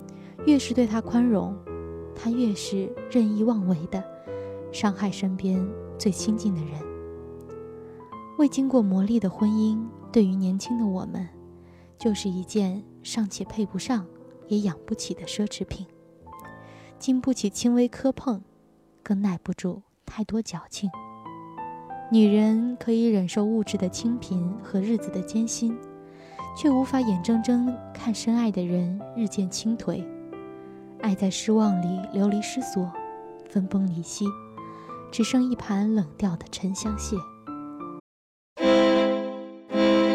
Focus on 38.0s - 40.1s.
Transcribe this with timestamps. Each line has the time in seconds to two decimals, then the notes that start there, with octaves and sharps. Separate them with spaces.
38.59 G#3 C4 E4
39.71 G#3 C4 E4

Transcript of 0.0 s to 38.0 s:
越是对他宽容，他越是任意妄为的伤害身边最亲近的人。未经过磨砺的婚姻，对于年轻的我们，就是一件尚且配不上，也养不起的奢侈品，经不起轻微磕碰。更耐不住太多矫情。女人可以忍受物质的清贫和日子的艰辛，却无法眼睁睁看深爱的人日渐倾颓，爱在失望里流离失所，分崩离析，只剩一盘冷掉的沉香屑。